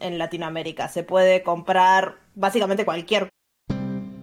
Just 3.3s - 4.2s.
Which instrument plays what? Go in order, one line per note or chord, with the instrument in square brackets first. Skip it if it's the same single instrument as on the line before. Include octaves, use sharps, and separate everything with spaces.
[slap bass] C3 G3 C4